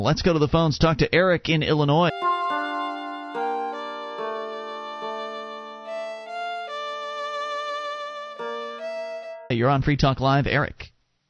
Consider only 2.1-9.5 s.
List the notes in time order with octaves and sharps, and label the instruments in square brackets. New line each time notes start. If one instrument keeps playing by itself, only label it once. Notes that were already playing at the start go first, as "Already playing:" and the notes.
Already playing: [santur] G4 [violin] F5
[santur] F4
D4
[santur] A#3 [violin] G5
[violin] D5
[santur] A3
A3
[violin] E5
F5
D5
[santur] A#3 [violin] D5
[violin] E5